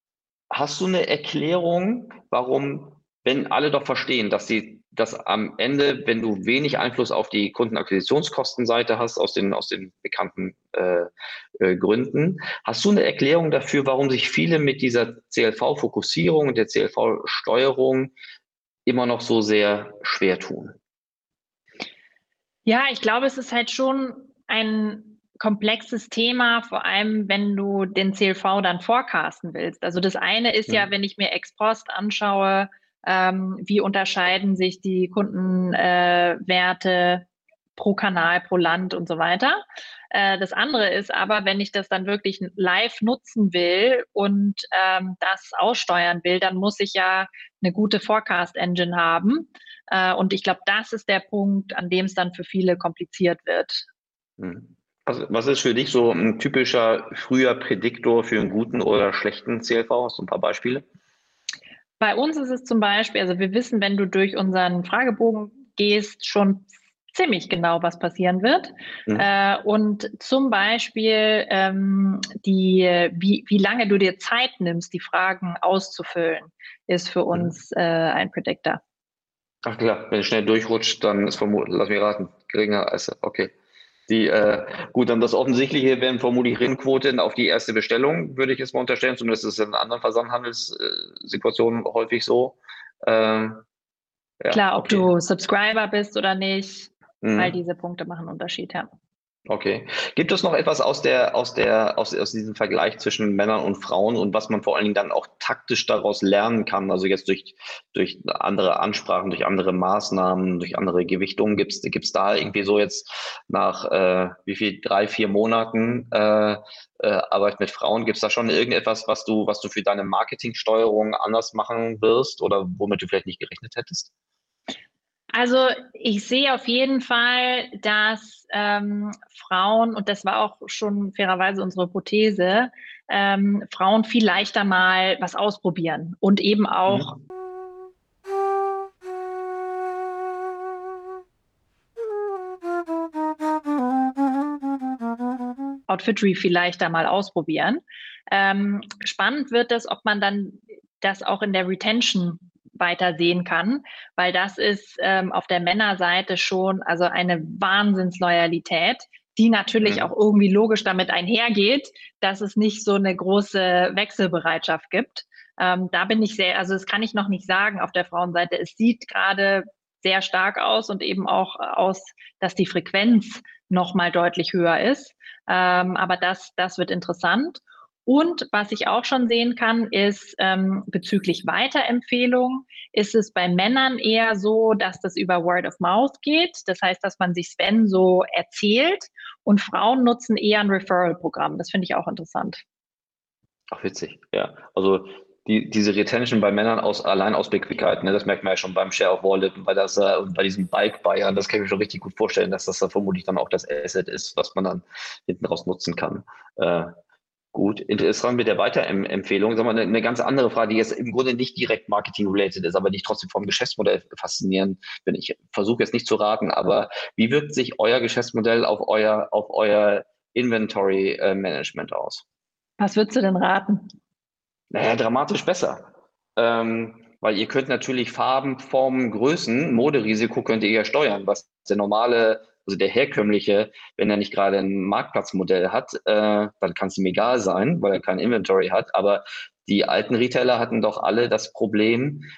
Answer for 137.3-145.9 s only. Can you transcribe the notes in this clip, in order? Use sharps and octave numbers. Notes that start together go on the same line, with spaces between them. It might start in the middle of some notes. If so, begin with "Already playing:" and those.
Already playing: F#4
G4
F#4
A#4
A4
G#4
G4
F#4
F4
E4
D#4
D#4
D4
B3
C4
C#4
C4
C#4
D4
C#4
C4
A#3
B3
C4
B3
C#4